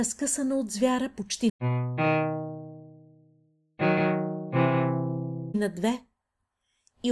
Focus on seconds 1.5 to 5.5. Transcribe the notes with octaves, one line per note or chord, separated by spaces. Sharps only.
B2
D#3
D#3 F#3
C3 E3